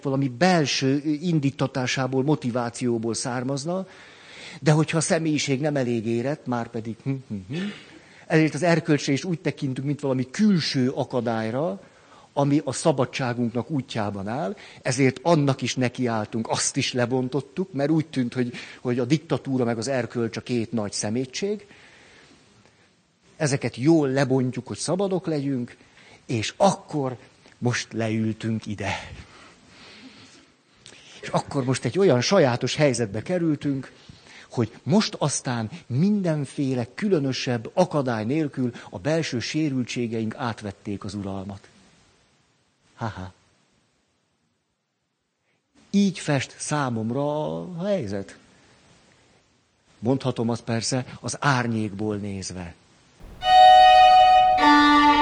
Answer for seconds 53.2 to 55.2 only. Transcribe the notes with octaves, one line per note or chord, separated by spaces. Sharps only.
D#5 F#5
D4 A#4